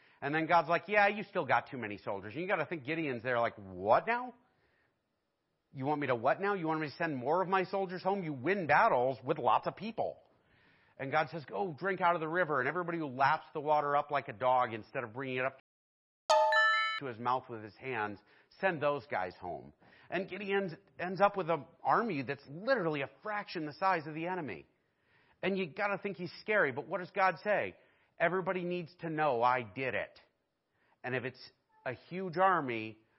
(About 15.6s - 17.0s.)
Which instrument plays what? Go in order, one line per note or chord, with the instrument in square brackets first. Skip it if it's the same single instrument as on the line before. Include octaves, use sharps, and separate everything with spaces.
[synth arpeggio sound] D#5 A5
[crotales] E6 A6
C7 C#7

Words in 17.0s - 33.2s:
to his mouth with his hands, send those guys home. And Gideon ends up with an army that's literally a fraction the size of the enemy. And you got to think he's scary. But what does God say? Everybody needs to know I did it. And if it's a huge army,